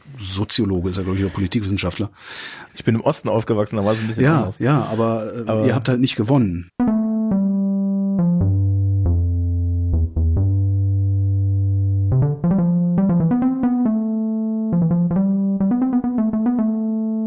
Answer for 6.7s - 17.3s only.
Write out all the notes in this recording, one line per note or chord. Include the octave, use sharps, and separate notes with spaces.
B3
A3
G3
F3
G2
F2
E2
E2
G2
C3
D3
F3
G3
F3
G3
F3
E3
B3
C4
B3
A3
F3
E3
F3
F3
G3
G3
B3
C4
B3
B3
A3
A3
B3
A3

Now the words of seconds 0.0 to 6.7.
Soziologe, ist er, glaube ich, oder Politikwissenschaftler. Ich bin im Osten aufgewachsen, da war es ein bisschen ja, anders. Ja, aber, äh, aber ihr habt halt nicht gewonnen.